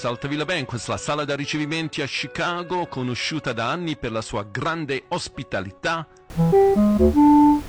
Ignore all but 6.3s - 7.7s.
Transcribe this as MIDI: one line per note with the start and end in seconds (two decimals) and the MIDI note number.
6.37 6.49 52
6.52 6.74 67
6.76 6.94 56
6.98 7.08 38
7.14 7.54 62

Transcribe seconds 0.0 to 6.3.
Altavilla Banquets, la sala da ricevimenti a Chicago, conosciuta da anni per la sua grande ospitalità,